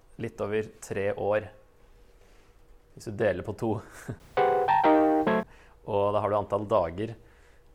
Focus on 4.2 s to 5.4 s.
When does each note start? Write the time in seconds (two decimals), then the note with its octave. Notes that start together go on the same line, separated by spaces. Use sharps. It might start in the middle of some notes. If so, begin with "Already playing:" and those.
4.37 G4 G#4 B4 C5 F#5
4.68 G5 A5 A#5
4.84 D#4 G4 A#4 F5 G5
5.26 F#3 A3 C5 E5 G#6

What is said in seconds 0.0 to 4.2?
litt over tre år. Hvis du deler på to,